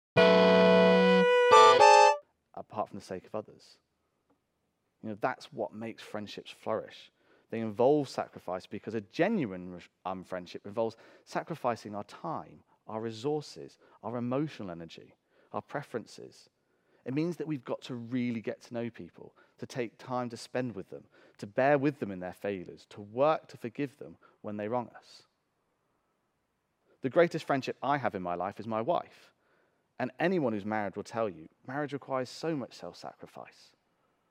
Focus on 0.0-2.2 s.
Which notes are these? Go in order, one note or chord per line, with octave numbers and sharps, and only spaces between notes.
F#3 A3 B4 E5
A4 C5 E5 D6
G#4 C5 D5 A5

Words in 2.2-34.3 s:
apart from the sake of others. You know, that's what makes friendships flourish. They involve sacrifice because a genuine um, friendship involves sacrificing our time, our resources, our emotional energy, our preferences. It means that we've got to really get to know people, to take time to spend with them, to bear with them in their failures, to work to forgive them when they wrong us. The greatest friendship I have in my life is my wife. And anyone who's married will tell you marriage requires so much self sacrifice.